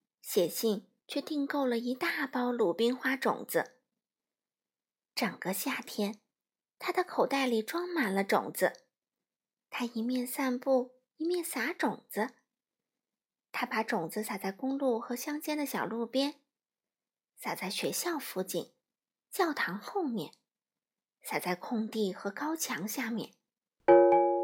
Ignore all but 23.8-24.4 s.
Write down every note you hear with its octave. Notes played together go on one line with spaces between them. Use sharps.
F4 A#4 C#5 G#5
G#5